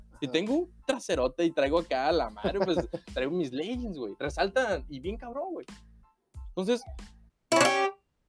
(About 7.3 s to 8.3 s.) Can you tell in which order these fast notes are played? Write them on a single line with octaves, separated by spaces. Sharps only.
E4 C#4 D4 G4